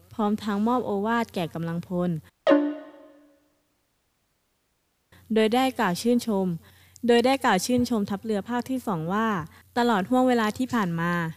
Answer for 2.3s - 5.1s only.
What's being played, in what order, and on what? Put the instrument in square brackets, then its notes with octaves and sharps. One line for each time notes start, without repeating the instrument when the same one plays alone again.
[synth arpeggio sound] D4 F4 C#5 D#5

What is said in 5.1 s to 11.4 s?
โดยได้กล่าวชื่นชม โดยได้กล่าวชื่นชมทัพเรือภาคที่2ว่า ตลอดห่วงเวลาที่ผ่านมา